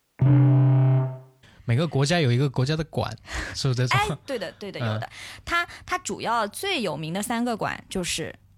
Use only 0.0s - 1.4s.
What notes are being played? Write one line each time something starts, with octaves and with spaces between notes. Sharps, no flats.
C3 D4